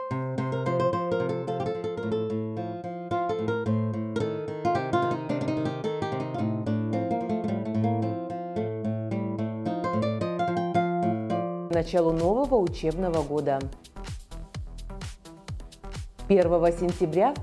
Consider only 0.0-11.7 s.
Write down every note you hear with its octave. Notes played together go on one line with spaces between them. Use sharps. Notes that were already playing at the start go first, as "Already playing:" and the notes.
Already playing: C5
C3
C3 C5
A#4
F3 C5
C5
F3 C5
A#4
C3
A4
F3 A4
G4
A4
F3
A4
A#4
A2
A4
A2
F3
F3
F3 F4
A4
A2
A#4
A2 C5
A2
A#4
D#3 A4
D#3
F4
C3 G4
F4
D#3
D#4
C3 D4
D4
D#4
D#3
G4
D#3 A4
G4
C3
D#4
F4
A2 D#4
A2 D4
F3 C4
A#3
F3
A3
A3
A2 G3
A3
A2
A#3
F3 C4
F3
A2 A3
A2
A2 G3
A2 A3
F3 D#4
C5
A2
D5
F3 D#5
F5
F3
G5
F3 F5
A2
F3 D5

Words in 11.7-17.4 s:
началу нового учебного года. 1 сентября в